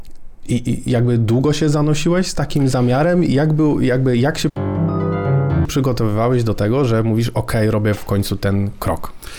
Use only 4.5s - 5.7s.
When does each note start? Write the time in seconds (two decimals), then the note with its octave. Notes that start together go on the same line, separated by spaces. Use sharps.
4.56 G1
4.75 E3
4.88 D#6
5.00 B4
5.12 F5
5.25 C#3
5.50 E2